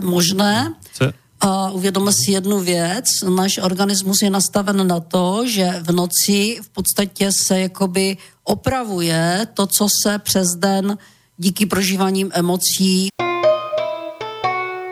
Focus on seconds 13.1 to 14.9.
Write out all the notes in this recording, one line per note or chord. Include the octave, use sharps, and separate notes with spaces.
F4
D#5
E4
A4
F#4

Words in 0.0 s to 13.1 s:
možné. A uvědomme si jednu věc. Náš organismus je nastaven na to, že v noci v podstatě se jakoby opravuje to, co se přes den díky prožívaním emocí